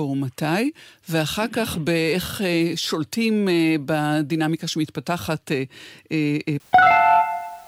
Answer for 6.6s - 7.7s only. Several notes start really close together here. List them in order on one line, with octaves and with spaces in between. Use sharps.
F#5 F#6 E6 F5 A5